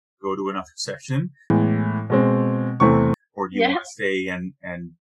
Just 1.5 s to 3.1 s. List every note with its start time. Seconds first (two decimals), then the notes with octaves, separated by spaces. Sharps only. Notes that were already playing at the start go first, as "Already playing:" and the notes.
Already playing: A2 E3 G#3 B3
2.10 B2 G#3 C4
2.80 E2 C3 E3 A3 C4 C#6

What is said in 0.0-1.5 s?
go to another session